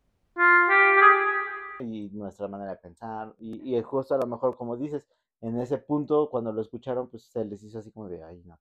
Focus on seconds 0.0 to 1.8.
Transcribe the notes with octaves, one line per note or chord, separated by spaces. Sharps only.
F4
G4
G4
G#4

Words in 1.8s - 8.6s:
Y nuestra manera de pensar, y, y justo a lo mejor, como dices, en ese punto, cuando lo escucharon, pues se les hizo así como de, ay, no,